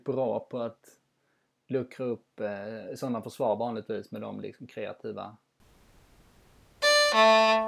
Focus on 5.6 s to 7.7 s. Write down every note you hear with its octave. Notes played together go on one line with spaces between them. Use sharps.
D5
A3